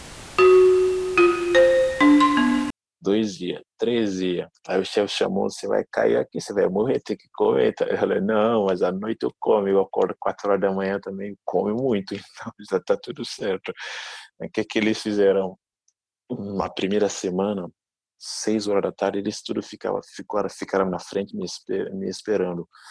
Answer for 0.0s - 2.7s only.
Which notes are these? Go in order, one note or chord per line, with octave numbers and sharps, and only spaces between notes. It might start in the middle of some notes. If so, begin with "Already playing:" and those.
F#4
F4
C5
D4
C6
B3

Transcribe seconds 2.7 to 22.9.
dois dias, três dias. Aí o chefe chamou, você vai cair aqui, você vai morrer, tem que comer. Eu falei, não, mas à noite eu como, eu acordo quatro horas da manhã também, come muito, então já está tudo certo. O que que eles fizeram? Na primeira semana, seis horas da tarde, eles tudo ficavam, ficaram, ficaram na frente me, esper, me esperando.